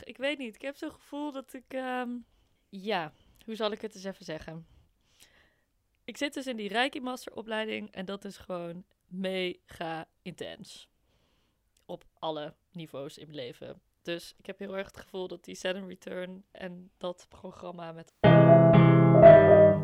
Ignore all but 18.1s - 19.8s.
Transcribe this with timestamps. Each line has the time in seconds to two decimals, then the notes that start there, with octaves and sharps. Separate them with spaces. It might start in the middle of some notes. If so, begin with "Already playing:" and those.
18.24 C3 E3 G#3 D#5
18.48 E5
18.73 C3 E3 G#3
19.14 D#5
19.22 G2 D#3 G3 E5
19.48 D#5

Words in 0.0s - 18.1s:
Ik weet niet. Ik heb zo'n gevoel dat ik. ehm, ja, hoe zal ik het eens even zeggen? Ik zit dus in die Reiki Masteropleiding en dat is gewoon mega intens. Op alle niveaus in mijn leven. Dus ik heb heel erg het gevoel dat die Saturn Return en dat programma met